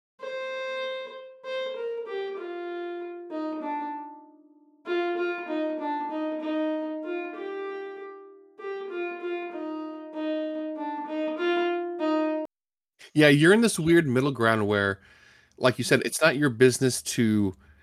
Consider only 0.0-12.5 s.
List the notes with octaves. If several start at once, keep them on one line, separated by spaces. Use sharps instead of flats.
C5
C5
A#4
G4
F4
D#4
D4
F4
F4
D#4
D4
D#4
D#4
F4
G4
G4
F4
F4
D#4
D#4
D4
D#4
F4
D#4